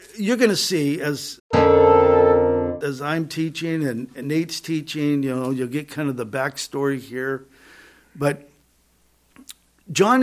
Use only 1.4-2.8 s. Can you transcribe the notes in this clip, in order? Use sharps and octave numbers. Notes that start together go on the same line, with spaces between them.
F2 D3 C#4 A4 A#4